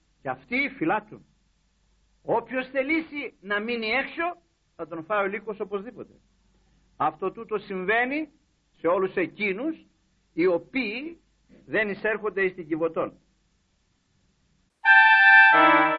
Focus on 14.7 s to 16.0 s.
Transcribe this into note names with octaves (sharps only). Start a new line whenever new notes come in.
G5 A5
D#3 D4 E4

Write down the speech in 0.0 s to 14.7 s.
και αυτοί φυλάτουν. Όποιος θελήσει να μείνει έξω θα τον φάει ο λύκος οπωσδήποτε αυτό τούτο συμβαίνει σε όλους εκείνους οι οποίοι δεν εισέρχονται στην Κιβωτών